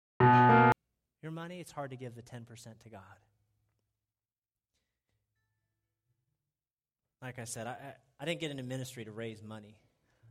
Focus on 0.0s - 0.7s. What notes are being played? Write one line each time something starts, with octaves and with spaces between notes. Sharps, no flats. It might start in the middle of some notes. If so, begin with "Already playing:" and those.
B2
A#3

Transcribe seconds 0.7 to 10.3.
your money. It's hard to give the 10% to God. Like I said, I, I didn't get into ministry to raise money.